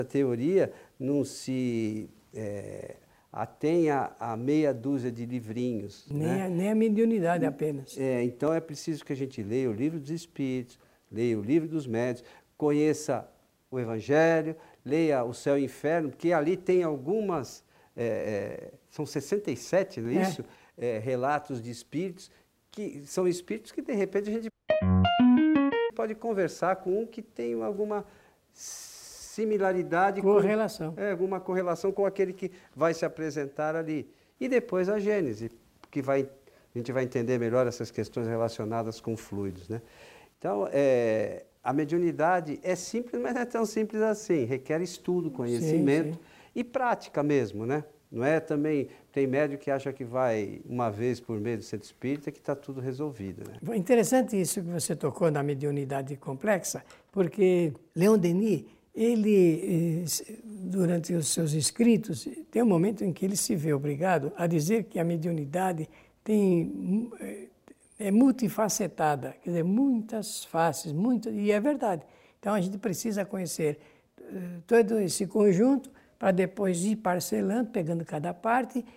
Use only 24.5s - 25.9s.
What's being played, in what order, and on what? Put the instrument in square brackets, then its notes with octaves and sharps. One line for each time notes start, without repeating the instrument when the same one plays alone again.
[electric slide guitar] D#5
F#2
F5
B3
D#4
C#4
A#4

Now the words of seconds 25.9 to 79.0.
pode conversar com um que tem alguma similaridade. Correlação. Com, é, alguma correlação com aquele que vai se apresentar ali. E depois a Gênese, que vai, a gente vai entender melhor essas questões relacionadas com fluidos. Né? Então, é, a mediunidade é simples, mas não é tão simples assim. Requer estudo, conhecimento sim, sim. e prática mesmo, né? Não é também, tem médico que acha que vai uma vez por mês no centro espírita que está tudo resolvido. Né? Interessante isso que você tocou na mediunidade complexa, porque Leon Denis, ele, eh, durante os seus escritos, tem um momento em que ele se vê obrigado a dizer que a mediunidade tem, eh, é multifacetada, quer dizer, muitas faces, muito, e é verdade. Então a gente precisa conhecer eh, todo esse conjunto para depois ir parcelando, pegando cada parte